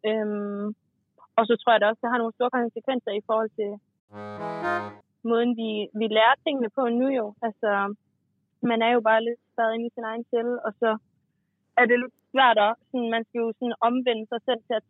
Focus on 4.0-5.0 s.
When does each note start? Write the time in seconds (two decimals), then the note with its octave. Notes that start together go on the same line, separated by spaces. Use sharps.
4.11 G#2
4.36 E3 G#3
4.62 G#2 D#4 F4